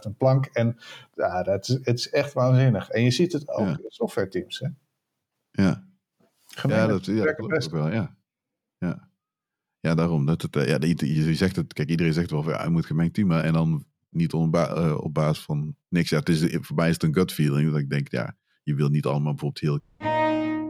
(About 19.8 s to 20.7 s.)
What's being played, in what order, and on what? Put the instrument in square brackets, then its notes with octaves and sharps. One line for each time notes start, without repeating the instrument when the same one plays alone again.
[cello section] A#2 D#4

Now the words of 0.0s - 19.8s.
een plank. En ja, dat is, het is echt waanzinnig. En je ziet het ook in software teams. Hè? Ja. ja, dat ja, klopt ook wel. Ja. ja. Ja, daarom. Dat het, ja, je zegt het, kijk, iedereen zegt wel van ja, je moet gemengd team, en dan niet op, uh, op basis van niks. Ja, het is, voor mij is het een gut feeling. Dat ik denk, ja, je wil niet allemaal bijvoorbeeld heel